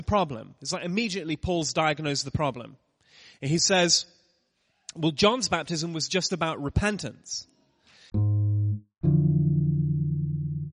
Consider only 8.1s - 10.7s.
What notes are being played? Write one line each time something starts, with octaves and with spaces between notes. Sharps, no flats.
G#2
F2 D3 E3 F3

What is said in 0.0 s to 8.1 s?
problem. It's like immediately Paul's diagnosed the problem. And he says, well, John's baptism was just about repentance.